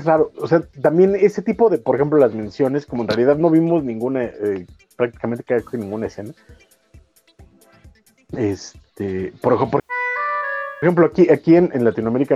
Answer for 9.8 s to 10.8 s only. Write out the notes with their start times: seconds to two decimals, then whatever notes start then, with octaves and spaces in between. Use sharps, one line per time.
9.91 B4
10.17 D5
10.43 C#5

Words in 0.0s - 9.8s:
raro. O sea, también ese tipo de, por ejemplo, las menciones, como en realidad no vimos ninguna, eh, prácticamente que ninguna escena. Este, por, por